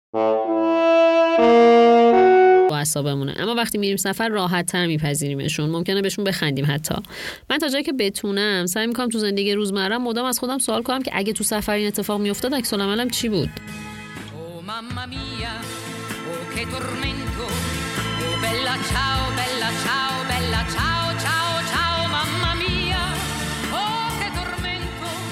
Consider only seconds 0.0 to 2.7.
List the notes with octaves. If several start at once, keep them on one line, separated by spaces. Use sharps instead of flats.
A2
E4
A#3
F#4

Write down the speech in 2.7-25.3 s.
اعصابمونه. اما وقتی میریم سفر راحت تر میپذیریمشون. ممکنه بهشون بخندیم حتی. من تا جایی که بتونم سعی می‌کنم تو زندگی روزمره مدام از خودم سوال کنم که اگه تو سفر این اتفاق میافتاد عکس العملم چی بود؟ Oh